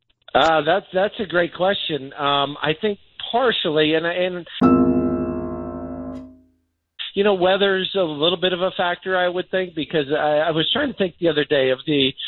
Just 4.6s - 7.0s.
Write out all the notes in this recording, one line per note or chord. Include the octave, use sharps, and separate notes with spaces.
G#1 E2 F4 E6